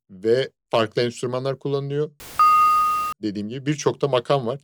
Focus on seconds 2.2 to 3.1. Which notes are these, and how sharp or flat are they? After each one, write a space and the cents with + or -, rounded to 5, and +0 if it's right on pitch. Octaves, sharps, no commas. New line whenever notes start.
D#6 -10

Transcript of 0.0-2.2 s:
Ve farklı enstrümanlar kullanılıyor.